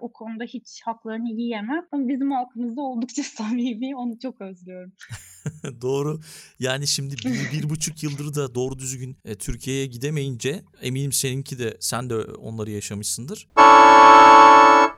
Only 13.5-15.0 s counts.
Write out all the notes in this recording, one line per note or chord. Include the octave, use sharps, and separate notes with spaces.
C#4 D4 E4 A4 C#6 E6